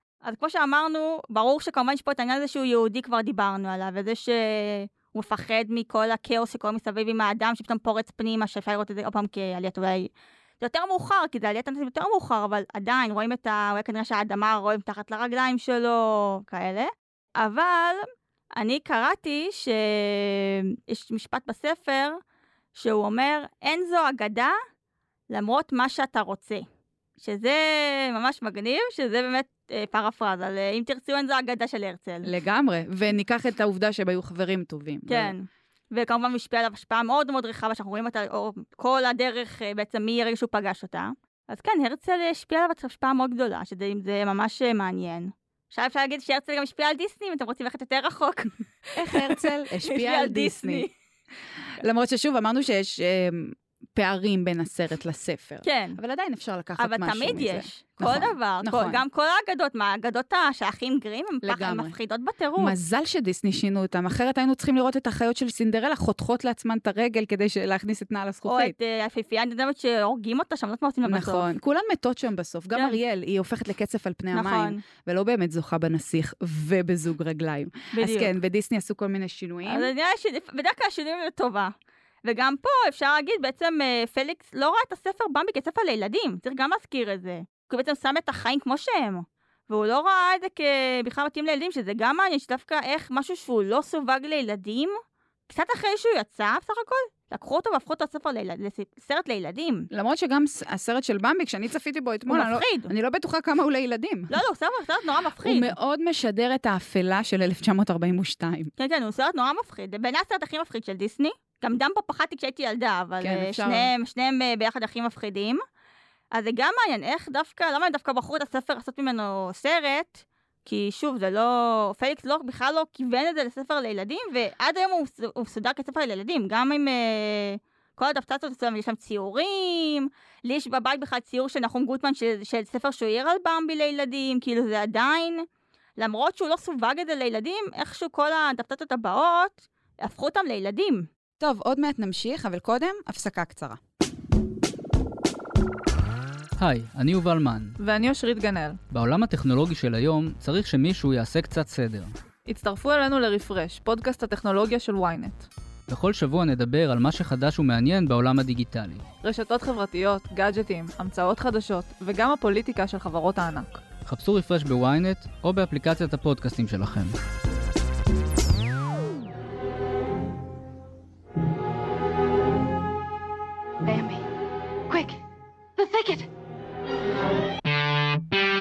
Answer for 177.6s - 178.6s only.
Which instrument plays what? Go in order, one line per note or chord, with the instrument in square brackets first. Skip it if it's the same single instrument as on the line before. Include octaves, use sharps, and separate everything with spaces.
[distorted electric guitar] D3
G3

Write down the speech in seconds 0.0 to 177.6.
אז כמו שאמרנו, ברור שכמובן יש פה את העניין הזה שהוא יהודי, כבר דיברנו עליו, וזה שהוא מפחד מכל הכאוס שקורה מסביב עם האדם, שפתאום פורץ פנימה, שאפשר לראות את זה עוד פעם כעליית אולי... זה יותר מאוחר, כי זה עליית אנשים יותר מאוחר, אבל עדיין רואים את ה... אולי כנראה שהאדמה רואים תחת לרגליים שלו, כאלה. אבל אני קראתי שיש משפט בספר שהוא אומר, אין זו אגדה למרות מה שאתה רוצה. שזה ממש מגניב, שזה באמת אה, פרפרזה, אם תרצו אין זו אגדה של הרצל. לגמרי, וניקח את העובדה שהם היו חברים טובים. כן. וכמובן משפיע עליו השפעה מאוד מאוד רחבה, שאנחנו רואים אותה או, כל הדרך אה, בעצם מרגע שהוא פגש אותה. אז כן, הרצל השפיע עליו השפעה מאוד גדולה, שזה זה ממש אה, מעניין. עכשיו אפשר להגיד שהרצל גם השפיע על דיסני, אם אתם רוצים ללכת יותר רחוק. איך הרצל השפיע על דיסני. למרות ששוב אמרנו שיש אה, פערים בין הסרט לספר. כן. אבל עדיין אפשר לקחת אבל משהו מזה. תמיד יש, נכון, כל דבר, נכון. כל, גם כל האגדות, מה האגדות של האחים גרים הם פח-. מפחידות בטירוף. מזל שדיסני שינו אותם, אחרת היינו צריכים לראות את החיות של סינדרלה חותכות לעצמן את הרגל כדי להכניס את נעל או הזכוכית. את אה, היפיפייה נדמת שהורגים אותה שם, לא יודעת מה עושים לה בסוף. נכון, כולן מתות שם בסוף, גם כן. אריאל, היא הופכת לקצף על פני נכון. המים, ולא באמת זוכה בנסיך ובזוג רגליים. אז בדיוק. כן, בדיסני עשו כל מיני שינויים. אז נראה שבדרך כלל השינויים הם לטובה. וגם פה אפשר להגיד בעצם אה, פליקס לא ראה את הספר במבי כספר לילדים, צריך גם להזכיר את זה. כי הוא בעצם שם את החיים כמו שהם. והוא לא ראה את זה כבכלל מתאים לילדים, שזה גם מעניין שדווקא איך משהו שהוא לא סווג לילדים, קצת אחרי שהוא יצא בסך הכל, לקחו אותו והפכו אותו לספר לילד, לסרט לילדים. למרות שגם הסרט של במבי, כשאני צפיתי בו אתמול, הוא אני לא- מפחיד. אני לא בטוחה כמה הוא לילדים. לא, לא, הוא סרט, סרט נורא הוא מפחיד. מאוד משדר את האפלה של 1942. כן, כן, הוא סרט נורא מפחיד. זה בעיניי הסרט הכי מפחיד של דיסני. גם דמבו פחדתי כשהייתי ילדה, אבל כן, אה. שניהם, שניהם אה, ביחד הכי מפחידים. אז זה גם מעניין, איך דווקא, למה הם דווקא בחרו את הספר לעשות ממנו סרט? כי שוב, זה לא, פליקס לא, בכלל לא כיוון את זה לספר לילדים, ועד היום הוא, הוא סודר כספר לילדים, גם עם אה, כל האדפטציות אצלם, יש שם ציורים, לי יש בבית בכלל ציור של נחום גוטמן של, של ספר שהוא העיר על במבי לילדים, כאילו זה עדיין, למרות שהוא לא סווג את זה לילדים, איכשהו כל האדפטציות הבאות הפכו אותם לילדים. טוב, עוד מעט נמשיך, אבל קודם, הפסקה קצרה. היי, אני יובל מן. ואני אושרית גנאל. בעולם הטכנולוגי של היום צריך שמישהו יעשה קצת סדר. הצטרפו אלינו לרפרש, פודקאסט הטכנולוגיה של ynet. בכל שבוע נדבר על מה שחדש ומעניין בעולם הדיגיטלי. רשתות חברתיות, גאדג'טים, המצאות חדשות, וגם הפוליטיקה של חברות הענק. חפשו רפרש בוויינט או באפליקציית הפודקאסטים שלכם. Bambi. Quick! The thicket!